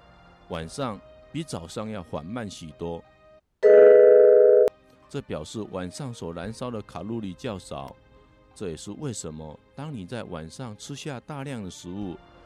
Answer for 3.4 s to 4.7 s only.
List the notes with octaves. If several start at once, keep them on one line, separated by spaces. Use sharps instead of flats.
G#4 A4 B4 D#5